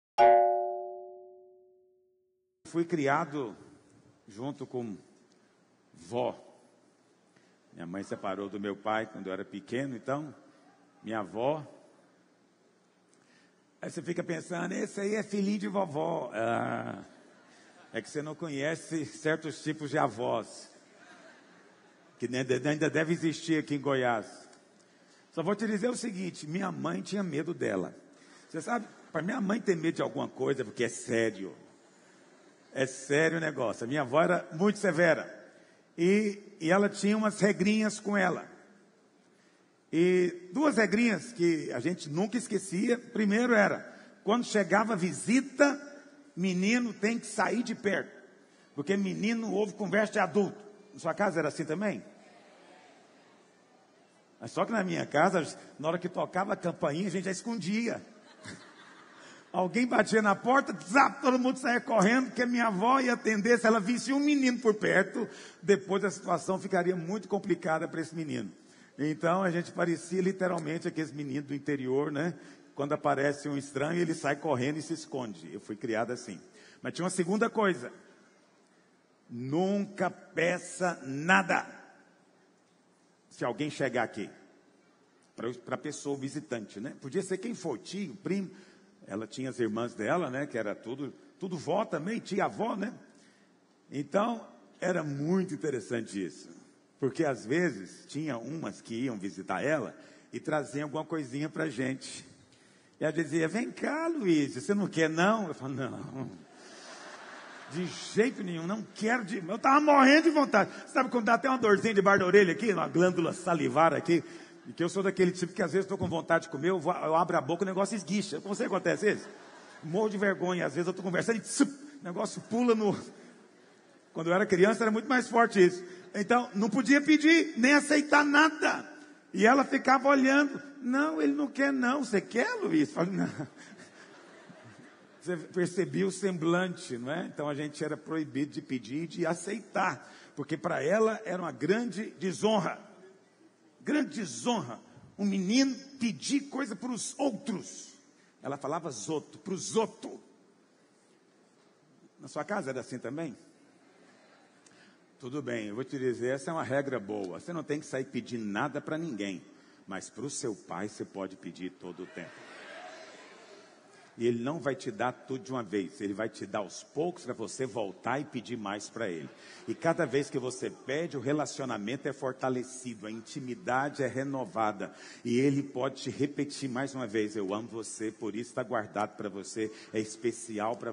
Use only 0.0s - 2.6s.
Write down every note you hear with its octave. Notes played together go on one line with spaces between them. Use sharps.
F#4 D5 F5 G#5